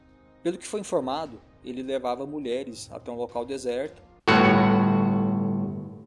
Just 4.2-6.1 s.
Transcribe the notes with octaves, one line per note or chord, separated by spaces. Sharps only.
G1 A2 F#4 F#5